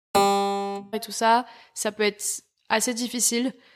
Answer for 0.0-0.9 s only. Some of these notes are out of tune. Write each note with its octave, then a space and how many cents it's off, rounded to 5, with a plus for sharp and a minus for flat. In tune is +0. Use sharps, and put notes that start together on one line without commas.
G3 +25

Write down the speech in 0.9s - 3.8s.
et tout ça, ça peut être assez difficile